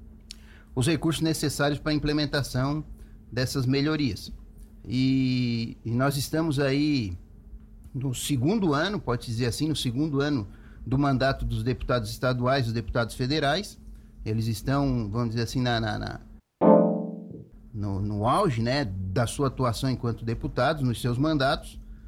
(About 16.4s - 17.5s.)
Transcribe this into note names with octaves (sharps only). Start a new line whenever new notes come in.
F3 G3 A3 C4 D4 D#4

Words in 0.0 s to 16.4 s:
os recursos necessários para a implementação dessas melhorias. E, e, nós estamos aí no segundo ano, pode dizer assim, no segundo ano do mandato dos deputados estaduais, dos deputados federais. Eles estão, vamos dizer assim, na, na, na